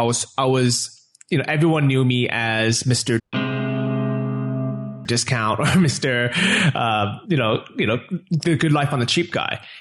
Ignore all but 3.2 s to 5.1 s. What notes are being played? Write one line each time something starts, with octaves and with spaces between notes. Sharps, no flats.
C3 G#3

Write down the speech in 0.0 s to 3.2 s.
I was, I was, you know, everyone knew me as Mr.